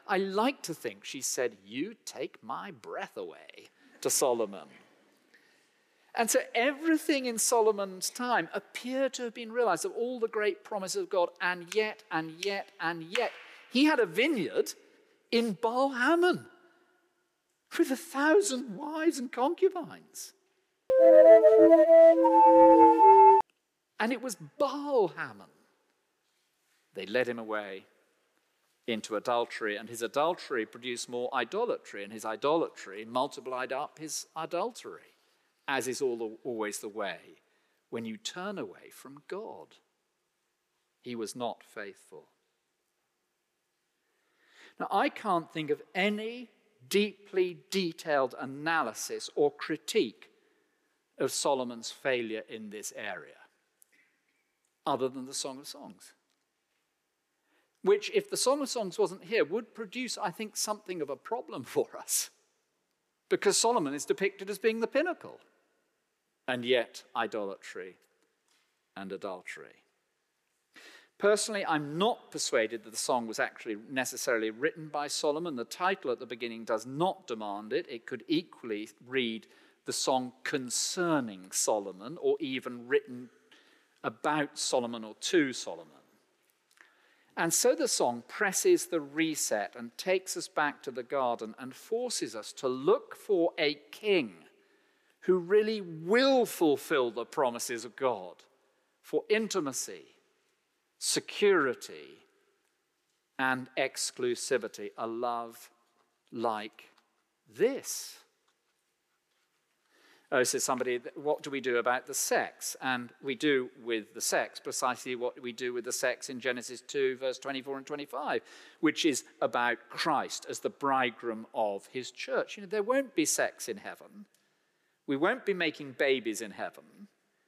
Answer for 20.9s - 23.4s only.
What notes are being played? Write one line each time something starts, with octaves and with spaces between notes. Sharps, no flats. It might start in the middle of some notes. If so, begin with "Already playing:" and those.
Already playing: C5
E4 E5
D#5
A4 E5
D#5
E5
E4 D#5
E5
D#5
E4 E5
C5
A#5
A5
E4
A#4
G4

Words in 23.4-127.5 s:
And it was Baal Hamon. They led him away into adultery, and his adultery produced more idolatry, and his idolatry multiplied up his adultery, as is the, always the way when you turn away from God. He was not faithful. Now, I can't think of any deeply detailed analysis or critique of Solomon's failure in this area, other than the Song of Songs. Which, if the Song of Songs wasn't here, would produce, I think, something of a problem for us. Because Solomon is depicted as being the pinnacle, and yet idolatry and adultery. Personally, I'm not persuaded that the song was actually necessarily written by Solomon. The title at the beginning does not demand it. It could equally read the song concerning Solomon or even written about Solomon or to Solomon. And so the song presses the reset and takes us back to the garden and forces us to look for a king who really will fulfill the promises of God for intimacy security, and exclusivity, a love like this. Oh, says somebody, what do we do about the sex? And we do with the sex precisely what we do with the sex in Genesis 2, verse 24 and 25, which is about Christ as the bridegroom of his church. You know, there won't be sex in heaven. We won't be making babies in heaven.